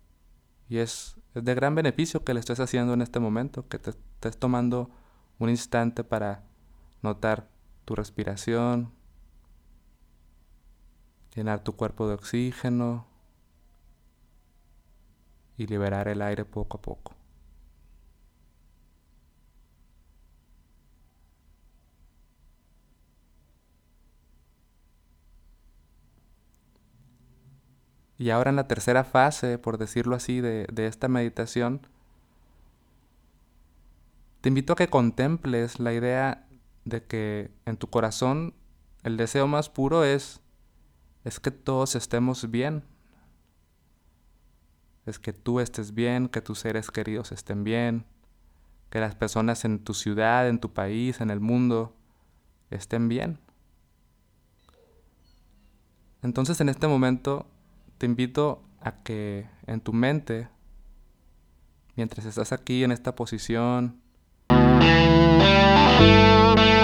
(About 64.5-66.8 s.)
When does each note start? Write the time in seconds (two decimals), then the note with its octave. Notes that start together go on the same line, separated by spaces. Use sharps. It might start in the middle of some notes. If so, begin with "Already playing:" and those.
Already playing: D2 B2 D3 A3 E4
64.81 E3
65.40 G3
65.76 D4
65.87 B3
65.98 G1 G2 G3 A3 E4 B4
66.57 A3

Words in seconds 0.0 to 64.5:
y es, de gran beneficio que le estés haciendo en este momento, que te estés tomando un instante para notar tu respiración, llenar tu cuerpo de oxígeno y liberar el aire poco a poco. Y ahora en la tercera fase, por decirlo así, de, esta meditación, te invito a que contemples la idea de que en tu corazón el deseo más puro es, es que todos estemos bien. Es que tú estés bien, que tus seres queridos estén bien, que las personas en tu ciudad, en tu país, en el mundo, estén bien. Entonces en este momento te invito a que en tu mente mientras estás aquí en esta posición,